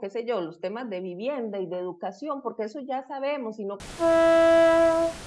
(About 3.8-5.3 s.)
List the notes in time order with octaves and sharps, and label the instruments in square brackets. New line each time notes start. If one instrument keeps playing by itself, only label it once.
[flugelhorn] E4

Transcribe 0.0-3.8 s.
Qué sé yo, los temas de vivienda y de educación, porque eso ya sabemos, sino